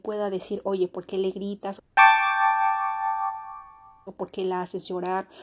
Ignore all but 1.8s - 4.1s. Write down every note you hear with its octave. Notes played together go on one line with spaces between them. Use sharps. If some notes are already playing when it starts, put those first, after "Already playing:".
G5 A5 C#6 D6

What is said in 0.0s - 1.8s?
pueda decir, oye, ¿por qué le gritas?